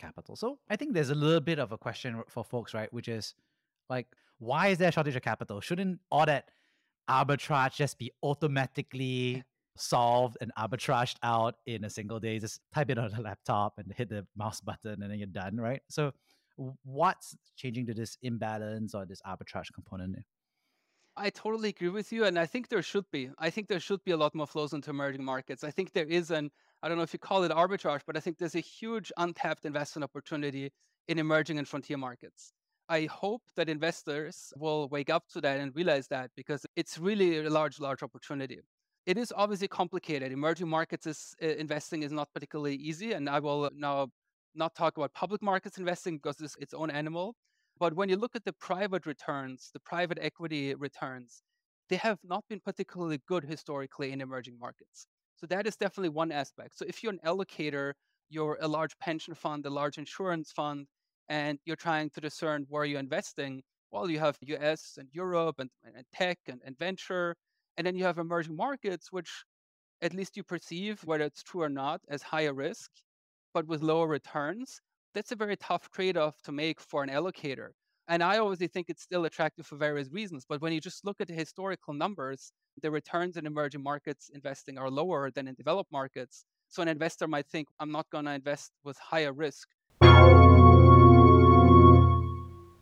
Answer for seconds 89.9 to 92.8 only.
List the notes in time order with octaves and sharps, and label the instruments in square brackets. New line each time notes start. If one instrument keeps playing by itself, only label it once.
[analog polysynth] F2 B2 F4 C#6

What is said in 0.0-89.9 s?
capital. So I think there's a little bit of a question for folks, right? Which is like, why is there a shortage of capital? Shouldn't all that arbitrage just be automatically solved and arbitraged out in a single day? Just type it on a laptop and hit the mouse button and then you're done, right? So what's changing to this imbalance or this arbitrage component? I totally agree with you. And I think there should be. I think there should be a lot more flows into emerging markets. I think there is an, I don't know if you call it arbitrage, but I think there's a huge untapped investment opportunity in emerging and frontier markets. I hope that investors will wake up to that and realize that because it's really a large, large opportunity. It is obviously complicated. Emerging markets is, uh, investing is not particularly easy. And I will now not talk about public markets investing because it's its own animal. But when you look at the private returns, the private equity returns, they have not been particularly good historically in emerging markets. So that is definitely one aspect. So if you're an allocator, you're a large pension fund, a large insurance fund, and you're trying to discern where you're investing, well, you have US and Europe and, and tech and, and venture. And then you have emerging markets, which at least you perceive, whether it's true or not, as higher risk, but with lower returns that's a very tough trade-off to make for an allocator. And I obviously think it's still attractive for various reasons. But when you just look at the historical numbers, the returns in emerging markets investing are lower than in developed markets. So an investor might think, I'm not going to invest with higher risk